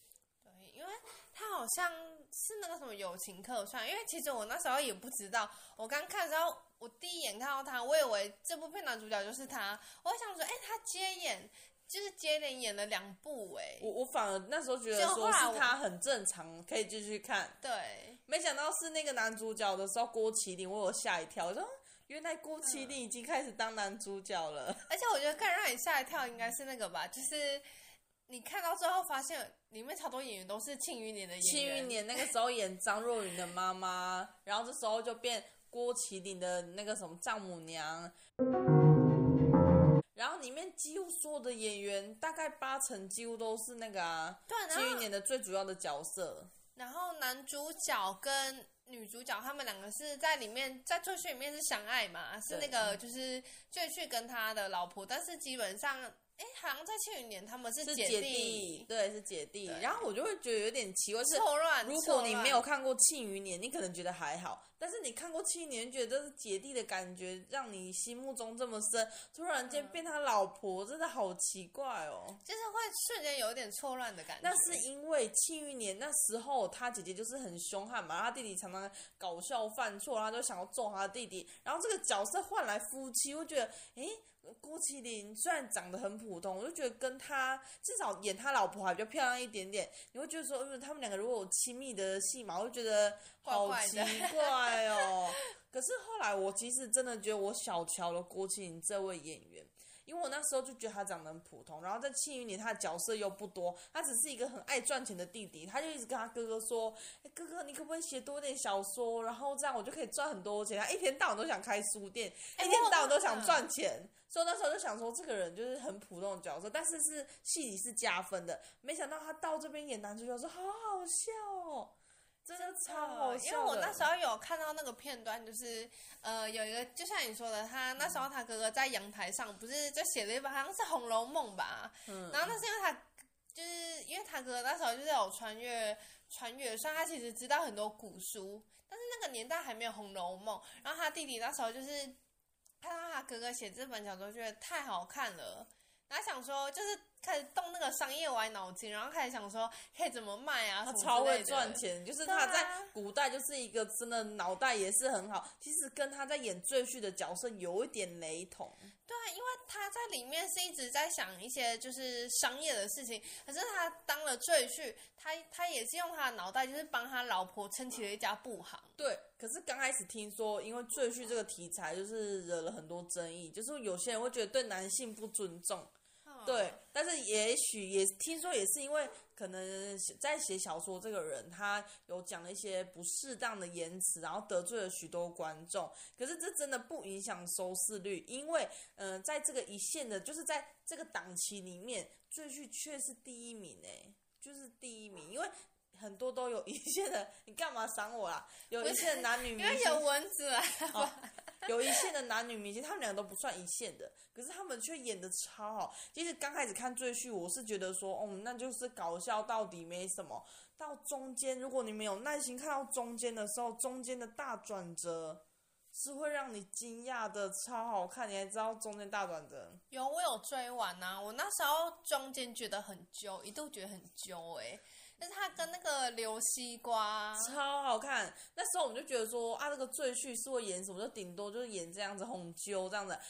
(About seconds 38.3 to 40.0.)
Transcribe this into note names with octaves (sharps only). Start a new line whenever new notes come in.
C4
F#4
D#3
D#3
C3
C3
F#1
F#1
F2
F2
D#3